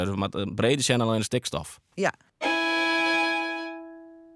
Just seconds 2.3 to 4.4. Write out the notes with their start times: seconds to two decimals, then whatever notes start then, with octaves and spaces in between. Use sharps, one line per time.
2.42 E4 G#5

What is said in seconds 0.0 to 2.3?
Dus we moeten een brede channel in de stikstof. Ja,